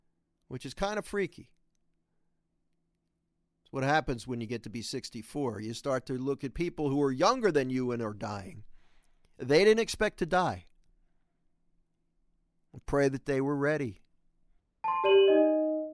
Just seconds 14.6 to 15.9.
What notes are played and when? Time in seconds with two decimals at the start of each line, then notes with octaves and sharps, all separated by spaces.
14.84 A5 C6
15.04 G4 D5 D#7 F#7
15.28 D#4 D#5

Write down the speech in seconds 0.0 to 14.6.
which is kind of freaky. It's what happens when you get to be 64. You start to look at people who are younger than you and are dying. They didn't expect to die. Pray that they were ready.